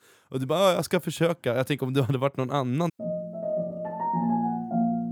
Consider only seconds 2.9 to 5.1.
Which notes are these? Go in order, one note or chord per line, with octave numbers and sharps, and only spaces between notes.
A2 F3 D#5
E5
D#5
A2 F3 D5
D#5
A5
A#5
A#2 F3 G#5 A5
G#5
F#5
A#2 F3 F5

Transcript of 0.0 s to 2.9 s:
och du bara "Ja, 'Jag ska försöka' Jag tänker om du hade varit någon annan,